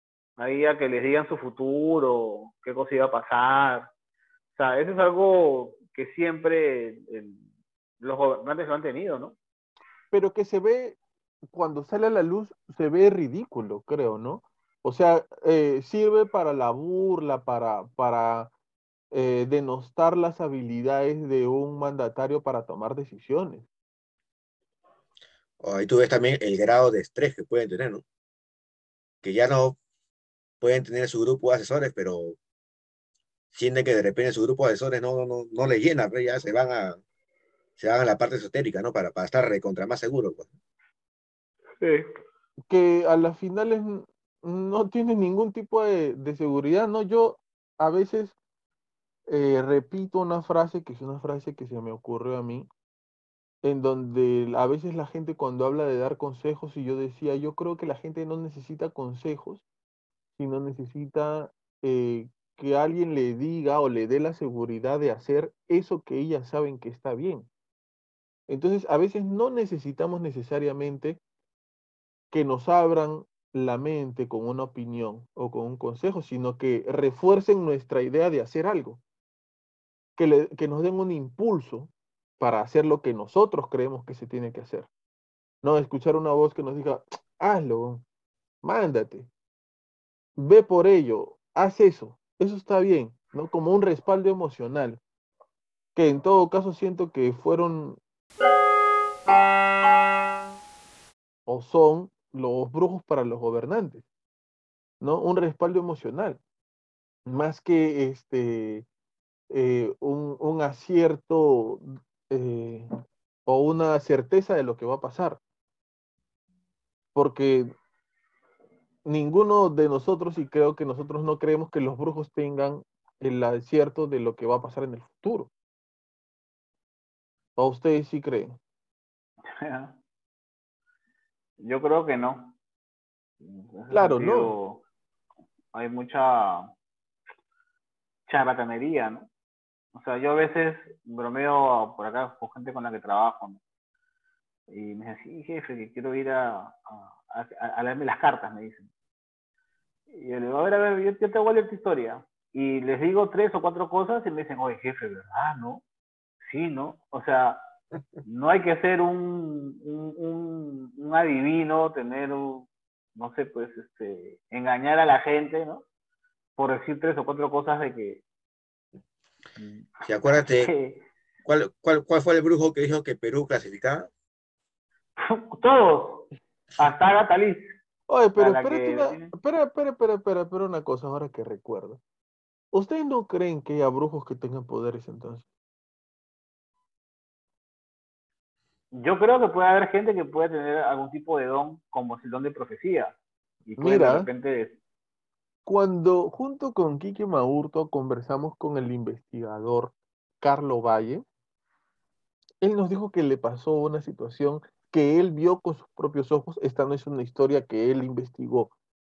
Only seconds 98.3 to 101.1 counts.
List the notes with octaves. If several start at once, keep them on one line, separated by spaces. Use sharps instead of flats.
G#4 C5 C#5 F#5
G3 G4 G5 A5
G#5 C#6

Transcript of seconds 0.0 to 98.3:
Ahí a que les digan su futuro, qué cosa iba a pasar. O sea, eso es algo que siempre el- los gobernantes lo han tenido, ¿no? pero que se ve, cuando sale a la luz, se ve ridículo, creo, ¿no? O sea, eh, sirve para la burla, para, para eh, denostar las habilidades de un mandatario para tomar decisiones. O ahí tú ves también el grado de estrés que pueden tener, ¿no? Que ya no pueden tener su grupo de asesores, pero sienten que de repente su grupo de asesores no, no, no les llena, pues ya se van a, se van a la parte esotérica, ¿no? Para, para estar recontra más seguros, pues. Sí. que a las finales no tiene ningún tipo de, de seguridad, ¿no? Yo a veces eh, repito una frase que es una frase que se me ocurrió a mí, en donde a veces la gente cuando habla de dar consejos, y yo decía, yo creo que la gente no necesita consejos, sino necesita eh, que alguien le diga o le dé la seguridad de hacer eso que ellas saben que está bien. Entonces, a veces no necesitamos necesariamente que nos abran la mente con una opinión o con un consejo, sino que refuercen nuestra idea de hacer algo, que, nos den un impulso para hacer lo que nosotros creemos que se tiene que hacer. No escuchar una voz que nos diga, hazlo, mándate, ve por ello, haz eso, eso está bien, ¿no? Como un respaldo emocional, que en todo caso siento que fueron